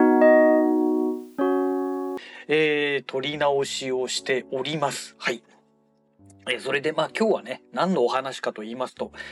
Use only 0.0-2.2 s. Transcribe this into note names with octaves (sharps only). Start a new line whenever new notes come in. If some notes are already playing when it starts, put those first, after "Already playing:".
Already playing: B3 D#4 F#4
D#5
C#4 F#4 C#5